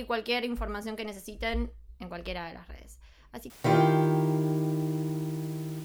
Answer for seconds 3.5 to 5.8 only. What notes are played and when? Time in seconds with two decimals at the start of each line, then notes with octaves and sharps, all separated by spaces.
3.64 D#3 E4 F4 G4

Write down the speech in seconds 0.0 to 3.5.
cualquier información que necesiten en cualquiera de las redes. Así